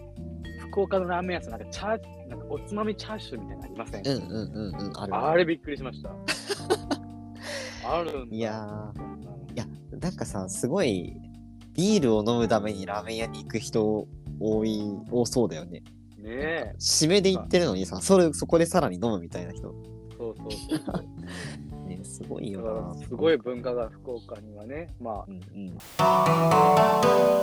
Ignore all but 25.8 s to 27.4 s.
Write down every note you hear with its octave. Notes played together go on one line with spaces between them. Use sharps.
F#3 F#4 B4 E5 B5 D6
E3
F#3 A4 D5 F#5 C6
A3
B3 G4 B4 D5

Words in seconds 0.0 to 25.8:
福岡のラーメン屋さん、なんかチャー、なんかおつまみチャーシューみたいなのありません、うんうんうんうん、ある。あれびっくりしました。あるんだ。いやー、いや、なんかさ、すごい、ビールを飲むためにラーメン屋に行く人多い、多そうだよね。ねえ。締めで行ってるのにさ、それ、そこでさらに飲むみたいな人。そうそうそうそう。ね、すごいよな。らすごい文化が福岡にはね、まうんうん。